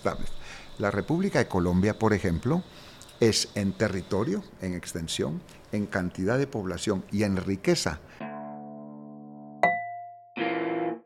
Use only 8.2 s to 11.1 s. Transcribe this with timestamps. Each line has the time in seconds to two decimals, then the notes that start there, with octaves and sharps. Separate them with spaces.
8.21 D2
9.63 F5
10.37 A#2 E3 A#3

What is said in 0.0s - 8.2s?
tablets. La República de Colombia, por ejemplo, es en territorio, en extensión, en cantidad de población y en riqueza.